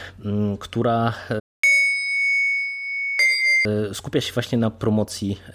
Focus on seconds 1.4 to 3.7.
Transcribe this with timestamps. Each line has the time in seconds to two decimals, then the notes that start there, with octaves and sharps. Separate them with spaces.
1.63 C#7
3.19 C7